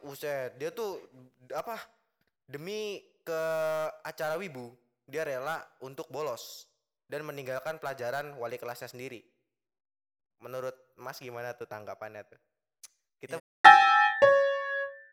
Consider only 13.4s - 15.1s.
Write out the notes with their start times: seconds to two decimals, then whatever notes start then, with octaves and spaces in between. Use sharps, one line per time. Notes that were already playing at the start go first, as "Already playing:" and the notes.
13.64 G5 G#5 E6 A6 A#6
14.22 C#5